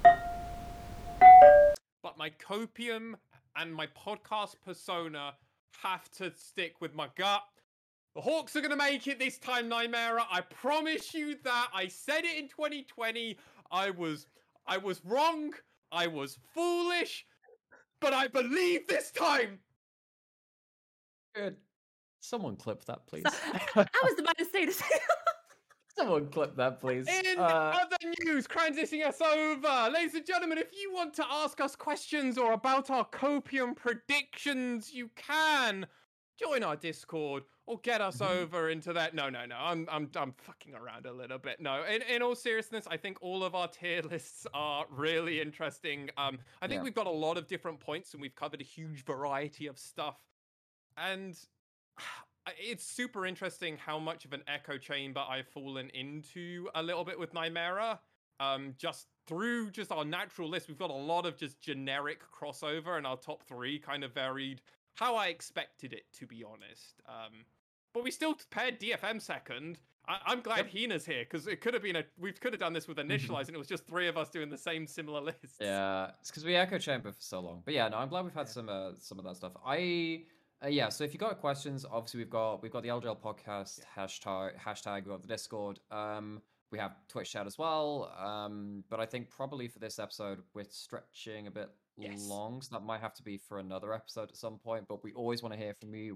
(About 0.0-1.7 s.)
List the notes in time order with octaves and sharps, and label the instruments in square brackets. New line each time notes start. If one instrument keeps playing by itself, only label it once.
[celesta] F5
F#5
D5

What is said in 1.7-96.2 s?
But my copium and my podcast persona have to stick with my gut. The Hawks are gonna make it this time, Nymera. I promise you that. I said it in 2020. I was I was wrong. I was foolish. But I believe this time. Good. Someone clip that, please. So, I was about to say same. Someone clip that, please. In Uh, other news, transitioning us over, ladies and gentlemen, if you want to ask us questions or about our copium predictions, you can join our Discord or get us Mhm. over into that. No, no, no, I'm, I'm, I'm fucking around a little bit. No, in, in all seriousness, I think all of our tier lists are really interesting. Um, I think Yeah. we've got a lot of different points and we've covered a huge variety of stuff, and it's super interesting how much of an echo chamber I've fallen into a little bit with Nymera. Um, just through just our natural list, we've got a lot of just generic crossover, and our top three kind of varied how I expected it to be honest. Um, but we still paired DFM second. I, I'm glad Yep. Hina's here because it could have been a we could have done this with initialize and it was just three of us doing the same similar list. Yeah, it's because we echo chamber for so long. But yeah, no, I'm glad we've had Yeah. some uh, some of that stuff. I uh, yeah, so if you've got questions, obviously we've got we've got the LJL podcast hashtag hashtag. We've got the Discord. Um, we have Twitch chat as well. Um, but I think probably for this episode we're stretching a bit Yes. long, so that might have to be for another episode at some point. But we always want to hear from you.